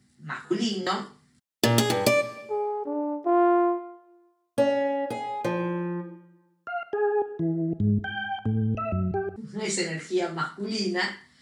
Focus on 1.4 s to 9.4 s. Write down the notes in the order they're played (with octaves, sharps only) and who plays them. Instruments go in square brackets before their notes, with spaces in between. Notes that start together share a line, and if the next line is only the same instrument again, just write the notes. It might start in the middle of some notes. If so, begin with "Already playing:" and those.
[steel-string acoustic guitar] A#2
G#4
G2
D5
[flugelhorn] G#4
D4
F4
[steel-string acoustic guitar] C#4
G#4
F3
[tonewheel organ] F5
G#4
E3
G#2
G5
A2
E5
F#2
G4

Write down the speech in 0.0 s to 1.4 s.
masculino,